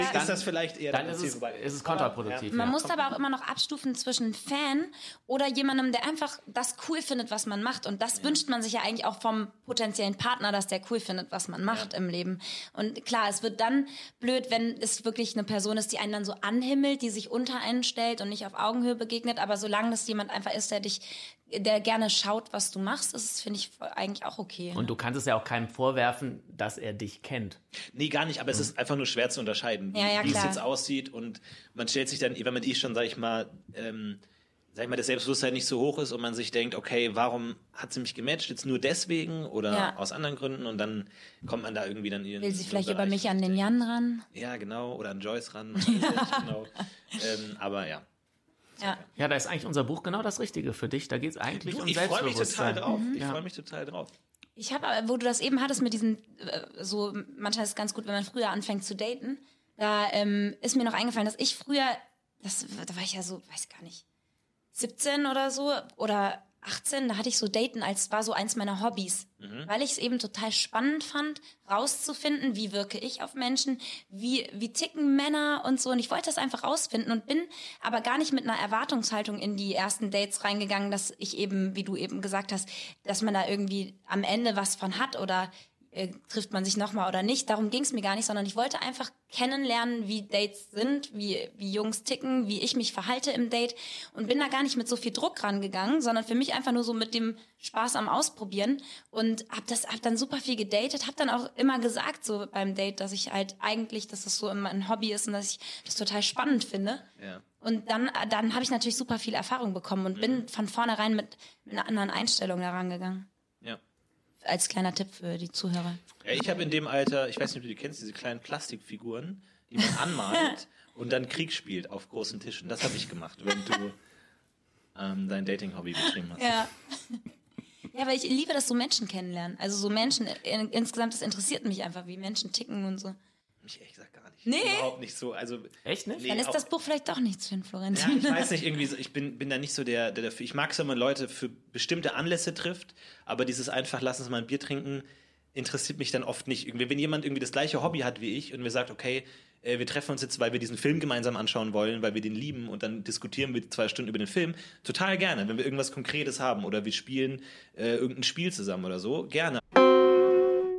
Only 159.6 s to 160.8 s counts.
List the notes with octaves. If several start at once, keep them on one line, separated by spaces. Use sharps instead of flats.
C4 F#4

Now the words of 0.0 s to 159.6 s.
Deswegen Dann, ist das vielleicht eher dann der ist es, ist es kontraproduktiv. Man ja. muss aber auch immer noch abstufen zwischen Fan oder jemandem, der einfach das cool findet, was man macht. Und das wünscht man sich ja eigentlich auch vom potenziellen Partner, dass der cool findet, was man macht im Leben. Und klar, es wird dann blöd, wenn es wirklich eine Person ist, die einen dann so anhimmelt, die sich unter einen stellt und nicht auf Augenhöhe begegnet. Aber solange das jemand einfach ist, der dich, der gerne schaut, was du machst, ist es, finde ich, eigentlich auch okay. Und du kannst es ja auch keinem vorwerfen, dass er dich kennt. Nee, gar nicht, aber es ist einfach nur schwer zu unterscheiden, wie, Ja, ja, wie es jetzt aussieht. Und man stellt sich dann, wenn man eh schon, sag ich mal, ähm, sag ich mal, das Selbstbewusstsein nicht so hoch ist und man sich denkt, okay, warum hat sie mich gematcht? Jetzt nur deswegen oder Ja. aus anderen Gründen und dann kommt man da irgendwie dann in Will sie vielleicht über mich an den Jan ran? Ja, genau, oder an Joyce ran. genau. ähm, aber ja. Ja. Ja, da ist eigentlich unser Buch genau das Richtige für dich. Da geht es eigentlich Du, um ich freue mich total Selbstbewusstsein. drauf. Ich Ja. freue mich total drauf. Ich habe, wo du das eben hattest mit diesen, äh, so manchmal ist es ganz gut, wenn man früher anfängt zu daten. Da ähm, ist mir noch eingefallen, dass ich früher, das, da war ich ja so, weiß gar nicht, 17 oder so oder 18, da hatte ich so Daten als war so eins meiner Hobbys, weil ich es eben total spannend fand, rauszufinden, wie wirke ich auf Menschen, wie wie ticken Männer und so. Und ich wollte das einfach rausfinden und bin aber gar nicht mit einer Erwartungshaltung in die ersten Dates reingegangen, dass ich eben, wie du eben gesagt hast, dass man da irgendwie am Ende was von hat oder äh, trifft man sich nochmal oder nicht. Darum ging es mir gar nicht, sondern ich wollte einfach kennenlernen, wie Dates sind, wie, wie Jungs ticken, wie ich mich verhalte im Date und bin da gar nicht mit so viel Druck rangegangen, sondern für mich einfach nur so mit dem Spaß am Ausprobieren und hab das hab dann super viel gedatet, hab dann auch immer gesagt so beim Date, dass ich halt eigentlich, dass das so immer ein Hobby ist und dass ich das total spannend finde. Ja. Und dann, dann habe ich natürlich super viel Erfahrung bekommen und bin von vornherein mit, mit einer anderen Einstellung da rangegangen. Ja. Als kleiner Tipp für die Zuhörer. Ja, ich habe in dem Alter, ich weiß nicht, ob du die kennst, diese kleinen Plastikfiguren, die man anmalt und dann Krieg spielt auf großen Tischen. Das habe ich gemacht, wenn du ähm, dein Dating-Hobby betrieben hast. Ja. Ja, aber ich liebe das so Menschen kennenlernen. Also so Menschen in, insgesamt, das interessiert mich einfach, wie Menschen ticken und so. Mich ehrlich gesagt gar nicht. Nee? Überhaupt nicht so. Also, Echt nicht? Nee, Dann ist auch- das Buch vielleicht doch nichts für den Ja, Florentin. ich weiß nicht, irgendwie so, ich bin, bin da nicht so der, der dafür. Ich mag es, wenn man Leute für bestimmte Anlässe trifft, aber dieses einfach, lass uns mal ein Bier trinken, interessiert mich dann oft nicht. Irgendwie, wenn jemand irgendwie das gleiche Hobby hat wie ich und mir sagt, okay, äh, wir treffen uns jetzt, weil wir diesen Film gemeinsam anschauen wollen, weil wir den lieben und dann diskutieren wir zwei Stunden über den Film, total gerne. Wenn wir irgendwas Konkretes haben oder wir spielen äh, irgendein Spiel zusammen oder so, gerne.